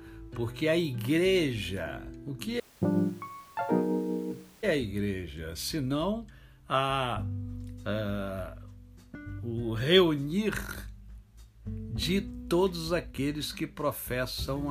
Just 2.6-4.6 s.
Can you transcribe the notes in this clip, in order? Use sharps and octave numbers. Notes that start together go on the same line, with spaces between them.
G#2 F3 G3 D4
C#6
C#5 F5 A5
F#3 B3 D#4 G#4 A#4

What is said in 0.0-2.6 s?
Porque a igreja, o que